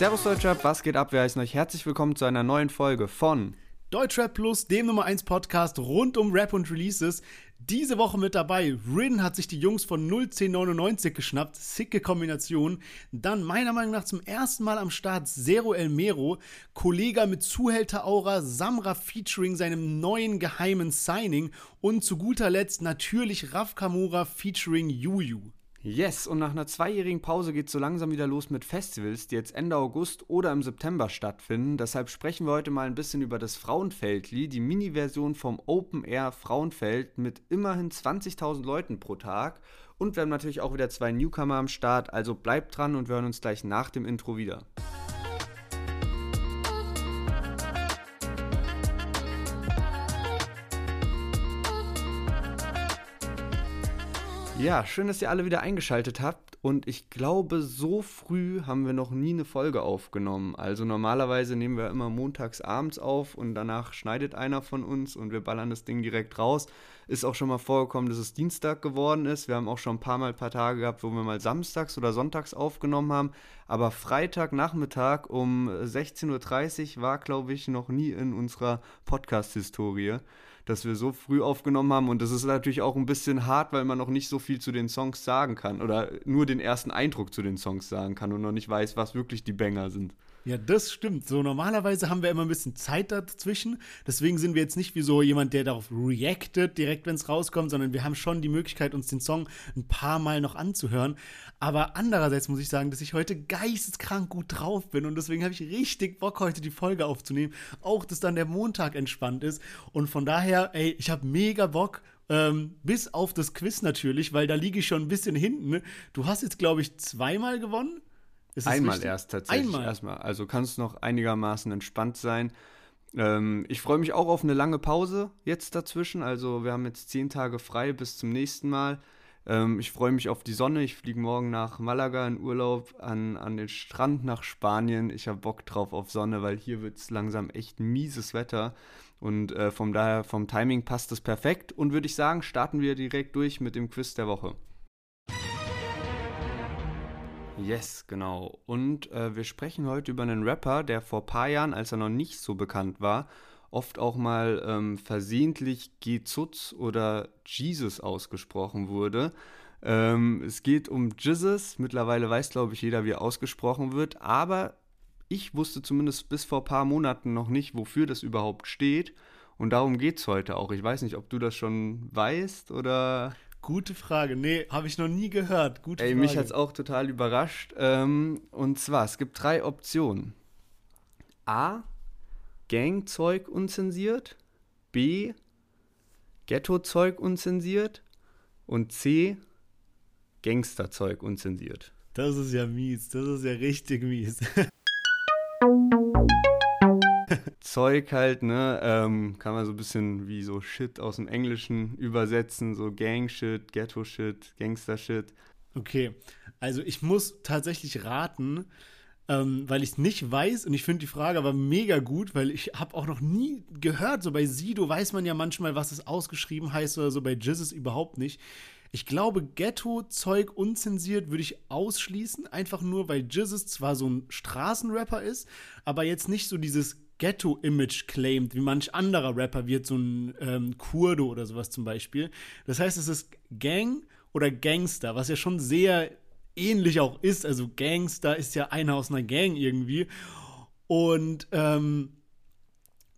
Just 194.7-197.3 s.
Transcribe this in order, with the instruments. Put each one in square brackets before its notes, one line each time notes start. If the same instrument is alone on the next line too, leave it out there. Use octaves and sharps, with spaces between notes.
[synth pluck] G#6
F#6
D#5
B3
A#3
A#1
G#5
C#5
G#5
G3
G5